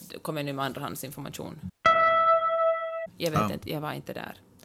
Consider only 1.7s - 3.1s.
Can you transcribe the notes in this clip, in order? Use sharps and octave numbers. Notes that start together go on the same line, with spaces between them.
E5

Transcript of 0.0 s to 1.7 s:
kommer jag nu med andrahandsinformation.